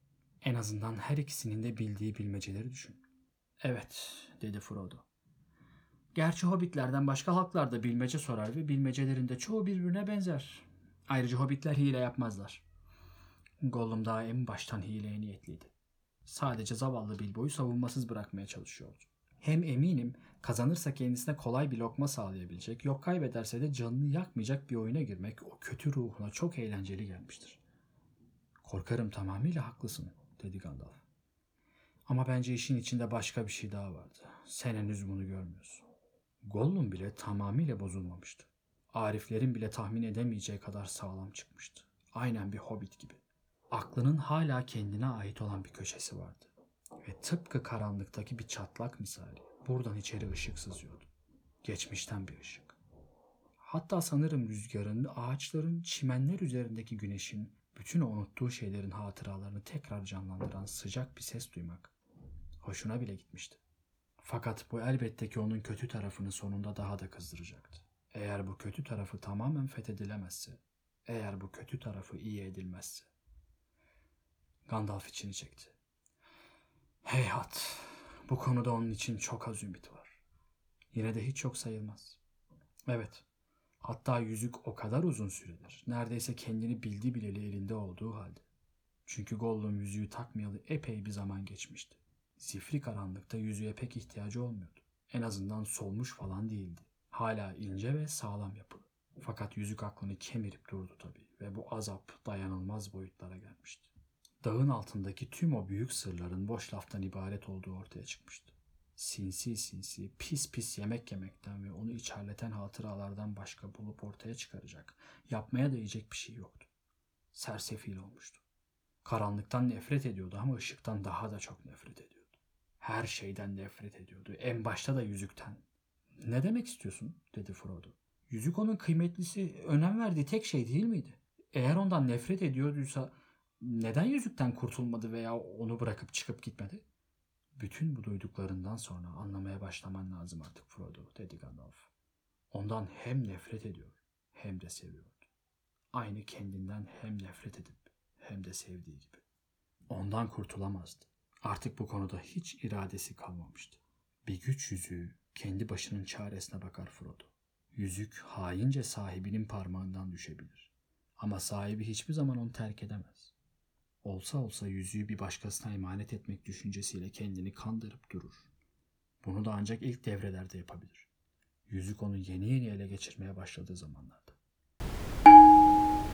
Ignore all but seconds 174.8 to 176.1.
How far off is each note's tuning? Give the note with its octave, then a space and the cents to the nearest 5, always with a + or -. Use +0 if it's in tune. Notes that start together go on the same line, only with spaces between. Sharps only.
D#4 -15 G#5 +0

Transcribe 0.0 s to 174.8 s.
En azından her ikisinin de bildiği bilmeceleri düşün. Evet, dedi Frodo. Gerçi hobbitlerden başka halklar da bilmece sorar ve bilmecelerinde çoğu birbirine benzer. Ayrıca hobbitler hile yapmazlar. Gollum daha en baştan hileye niyetliydi. Sadece zavallı Bilbo'yu savunmasız bırakmaya çalışıyordu. Hem eminim kazanırsa kendisine kolay bir lokma sağlayabilecek, yok kaybederse de canını yakmayacak bir oyuna girmek o kötü ruhuna çok eğlenceli gelmiştir. Korkarım tamamıyla haklısın, dedi Gandalf. Ama bence işin içinde başka bir şey daha vardı. Sen henüz bunu görmüyorsun. Gollum bile tamamıyla bozulmamıştı. Ariflerin bile tahmin edemeyeceği kadar sağlam çıkmıştı. Aynen bir hobbit gibi. Aklının hala kendine ait olan bir köşesi vardı. Ve tıpkı karanlıktaki bir çatlak misali buradan içeri ışık sızıyordu. Geçmişten bir ışık. Hatta sanırım rüzgarın, ağaçların, çimenler üzerindeki güneşin, bütün o unuttuğu şeylerin hatıralarını tekrar canlandıran sıcak bir ses duymak hoşuna bile gitmişti. Fakat bu elbette ki onun kötü tarafını sonunda daha da kızdıracaktı. Eğer bu kötü tarafı tamamen fethedilemezse, eğer bu kötü tarafı iyi edilmezse. Gandalf içini çekti. Heyhat, bu konuda onun için çok az ümit var. Yine de hiç yok sayılmaz. Evet, hatta yüzük o kadar uzun süredir, neredeyse kendini bildi bileli elinde olduğu halde. Çünkü Gollum yüzüğü takmayalı epey bir zaman geçmişti. Zifri karanlıkta yüzüğe pek ihtiyacı olmuyordu. En azından solmuş falan değildi. Hala ince ve sağlam yapılı. Fakat yüzük aklını kemirip durdu tabii ve bu azap dayanılmaz boyutlara gelmişti. Dağın altındaki tüm o büyük sırların boş laftan ibaret olduğu ortaya çıkmıştı. Sinsi sinsi, pis pis yemek yemekten ve onu içerleten hatıralardan başka bulup ortaya çıkaracak, yapmaya değecek bir şey yoktu. Sersefil olmuştu. Karanlıktan nefret ediyordu ama ışıktan daha da çok nefret ediyordu. Her şeyden nefret ediyordu. En başta da yüzükten. Ne demek istiyorsun? dedi Frodo. Yüzük onun kıymetlisi, önem verdiği tek şey değil miydi? Eğer ondan nefret ediyorduysa neden yüzükten kurtulmadı veya onu bırakıp çıkıp gitmedi? Bütün bu duyduklarından sonra anlamaya başlaman lazım artık Frodo, dedi Gandalf. Ondan hem nefret ediyor hem de seviyordu. Aynı kendinden hem nefret edip hem de sevdiği gibi. Ondan kurtulamazdı. Artık bu konuda hiç iradesi kalmamıştı. Bir güç yüzüğü kendi başının çaresine bakar Frodo. Yüzük haince sahibinin parmağından düşebilir. Ama sahibi hiçbir zaman onu terk edemez. Olsa olsa yüzüğü bir başkasına emanet etmek düşüncesiyle kendini kandırıp durur. Bunu da ancak ilk devrelerde yapabilir. Yüzük onu yeni yeni ele geçirmeye başladığı zamanlarda.